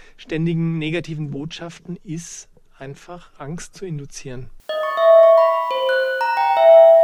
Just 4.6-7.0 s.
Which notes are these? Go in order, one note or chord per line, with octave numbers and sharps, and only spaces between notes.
D#5
C#6
E5
C#6
B5
C5
F#6
A#5
G5
E5